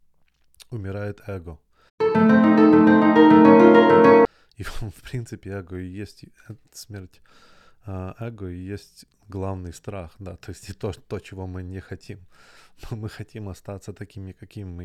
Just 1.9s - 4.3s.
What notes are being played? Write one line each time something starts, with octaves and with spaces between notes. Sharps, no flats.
A4
A3
C4
D#4
A4
A3
C4
D#4
A#4
A3
C#4
F4
A#4
A3
C#4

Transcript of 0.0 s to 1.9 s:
умирает эго.